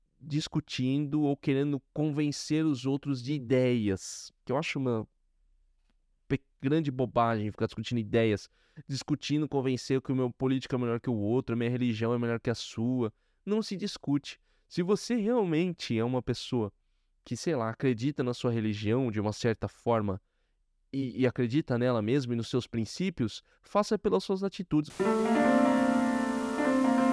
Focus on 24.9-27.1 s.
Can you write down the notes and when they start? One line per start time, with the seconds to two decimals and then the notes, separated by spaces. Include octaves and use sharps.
24.99 G3
25.05 A3
25.25 A#3
25.35 D4
25.45 C4
25.65 A#3
26.58 D4
26.65 C4
26.84 A#3
26.98 C4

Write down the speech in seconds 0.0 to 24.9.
discutindo ou querendo convencer os outros de ideias. Que eu acho uma grande bobagem ficar discutindo ideias, discutindo, convencer que o meu político é melhor que o outro, a minha religião é melhor que a sua. Não se discute. Se você realmente é uma pessoa que, sei lá, acredita na sua religião de uma certa forma e, e, acredita nela mesmo e nos seus princípios, faça pelas suas atitudes.